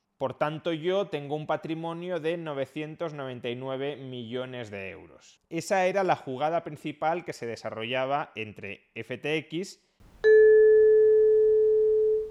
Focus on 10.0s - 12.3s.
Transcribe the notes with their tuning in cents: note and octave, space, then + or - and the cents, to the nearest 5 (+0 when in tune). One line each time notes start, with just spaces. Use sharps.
A4 -30